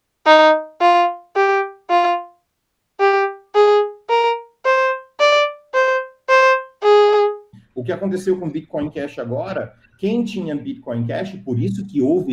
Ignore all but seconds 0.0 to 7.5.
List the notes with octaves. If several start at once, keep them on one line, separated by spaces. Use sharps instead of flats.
D#4
F4
G4
F4
G4
G#4
A#4
C5
D5
C5
C5
G#4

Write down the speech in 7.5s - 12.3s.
O que aconteceu com Bitcoin Cash agora, quem tinha Bitcoin Cash, por isso que houve